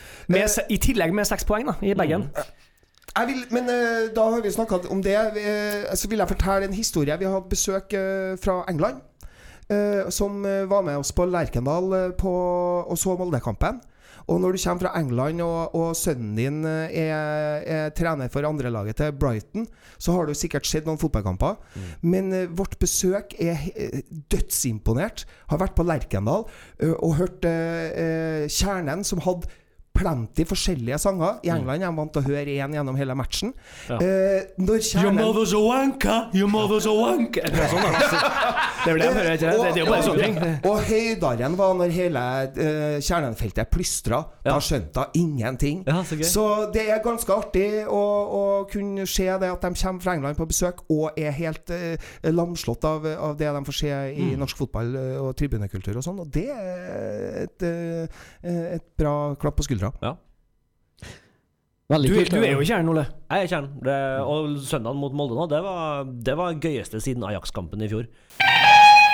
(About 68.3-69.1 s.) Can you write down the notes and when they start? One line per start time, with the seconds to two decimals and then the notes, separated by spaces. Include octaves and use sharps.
68.41 G5
68.48 A#5
68.56 G5
68.64 G#5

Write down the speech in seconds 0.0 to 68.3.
Med, eh. I tillegg med seks poeng da i bagen. Jeg vil, men uh, da har vi snakka om det. Uh, så vil jeg fortelle en historie. Vi har hatt besøk uh, fra England. Eh, som eh, var med oss på Lerkendal eh, på, og så Molde-kampen. Og når du kommer fra England, og, og sønnen din er, er trener for andrelaget til Brighton, så har du sikkert sett noen fotballkamper. Men uh, vårt besøk er uh, dødsimponert. Har vært på Lerkendal uh, og hørt Kjernen, som hadde plenty forskjellige sanger. I England er de vant til å høre én gjennom hele matchen. Ja. Eh, når Your mother's a wanker, your mother's a wanker Det er sånn, da. Det er vel det jeg hører, ikke det? Det er jo bare sånne ting. Og, og høydaren var når hele eh, kjernenfeltet plystra. Da skjønte hun ingenting. Ja, så. Så det er ganske artig å, å kunne se det at de kommer fra England på besøk og er helt eh, lamslått av, av det de får se i Mm. norsk fotball eh, og tribunekultur og sånn. Og det er et, eh, et bra klapp på skuldra. Ja. Veldig Du, kult. du er jo kjernen, Ole. Jeg er kjernen og søndagen mot Molde nå, det var det var gøyeste siden Ajax-kampen i fjor.